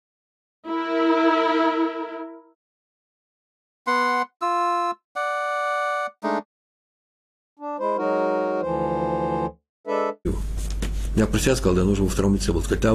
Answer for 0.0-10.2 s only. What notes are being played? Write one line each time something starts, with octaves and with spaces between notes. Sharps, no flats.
E4 A#4
B3 F#5 C6
F4 E6
D5 F#5
G#3 A3 D4 D#4
D4
G#3 E4 C5
F#3 G#3 D#4 F#4 A#4
D2 E3 F3 C5
G#3 D4 A4 B4 E5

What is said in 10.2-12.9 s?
его. Я про себя сказал, да, нужно во втором лице был сказать, а